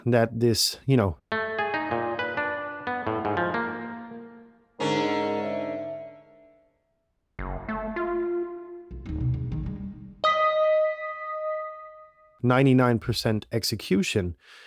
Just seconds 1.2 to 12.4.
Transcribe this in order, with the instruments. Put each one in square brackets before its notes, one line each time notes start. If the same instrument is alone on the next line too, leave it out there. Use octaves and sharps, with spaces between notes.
[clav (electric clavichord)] A3
G#4
D#4
A#2
B4
D4
B3
A2
G#2
F3
A#3
[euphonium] G#2 [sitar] D3 C#4 [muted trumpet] A#4
[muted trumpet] E5
[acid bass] F#1
A3
F4
[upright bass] B1
D1 D#4
B2
A#1
A#1 D#3
G3 G#3
[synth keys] D#5 D#6 B6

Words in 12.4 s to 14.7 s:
99% execution